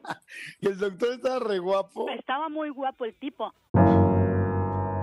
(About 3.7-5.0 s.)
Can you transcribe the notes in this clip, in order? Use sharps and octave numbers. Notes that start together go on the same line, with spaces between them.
G1 F#2 E3 A#3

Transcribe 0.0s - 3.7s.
Y el doctor estaba re guapo. Estaba muy guapo el tipo.